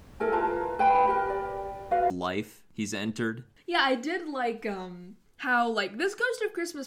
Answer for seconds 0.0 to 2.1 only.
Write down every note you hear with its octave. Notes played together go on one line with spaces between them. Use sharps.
E4 A4 A#4 G#5
F4 B4 A5 A#5
B4 G5 G#5 B5
G4 A#4
D5
F#4 B4 F5